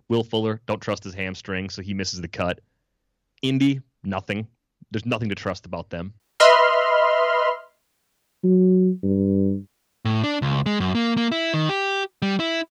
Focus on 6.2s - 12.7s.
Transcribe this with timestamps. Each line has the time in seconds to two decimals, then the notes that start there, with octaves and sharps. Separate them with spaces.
6.40 B4 D#5 E5 B5 C6 F6
8.44 F#3
9.03 G2
10.05 A2
10.23 D4
10.42 C#2
10.66 G#3
10.80 F#2
10.95 A#3
11.17 A#3
11.32 E4
11.54 D#3
11.69 G4
12.22 G3
12.40 E4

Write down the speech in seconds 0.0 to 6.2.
Will Fuller, don't trust his hamstring, so he misses the cut. Indy, nothing. There's nothing to trust about them.